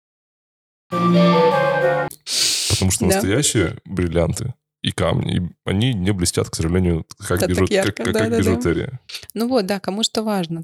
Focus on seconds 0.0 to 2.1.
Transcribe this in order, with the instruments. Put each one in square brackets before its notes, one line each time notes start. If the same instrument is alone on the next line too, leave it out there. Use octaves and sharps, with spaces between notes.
[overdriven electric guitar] A#2 E3 [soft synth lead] F3 [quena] D6
[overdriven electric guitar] A#4 E5 [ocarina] D5
[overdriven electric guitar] D#3 F#3 [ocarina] B4 [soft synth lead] A5
[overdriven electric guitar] D2 [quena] C5 [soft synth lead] C#5 [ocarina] G#5
[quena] F#4 [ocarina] C5 [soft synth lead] F5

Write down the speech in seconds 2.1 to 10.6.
потому что настоящие бриллианты и камни, они не блестят, к сожалению, как, бижу, как, как, да, как да, бижутерия. Да. Ну вот, да, кому что важно.